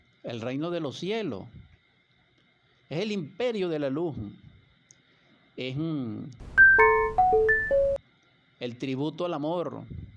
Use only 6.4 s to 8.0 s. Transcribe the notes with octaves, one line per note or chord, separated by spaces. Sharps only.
G6
A4 A#5 C6 A6 C#7
F#5
A4
A6
C#5